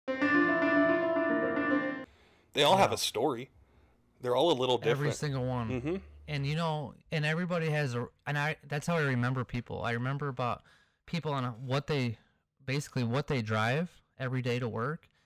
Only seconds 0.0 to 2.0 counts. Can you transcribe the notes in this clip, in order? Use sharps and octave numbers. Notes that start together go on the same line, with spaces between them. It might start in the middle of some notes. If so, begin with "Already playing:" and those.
C4
D4
F4
E4
D4
E4
F4
E4
D4
A#3
C4
D4
C4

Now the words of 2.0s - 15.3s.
They all have a story. They're all a little different. Every single one. hmm and you know and everybody has a and i that's how i remember people. I remember about people and what they basically what they drive every day to work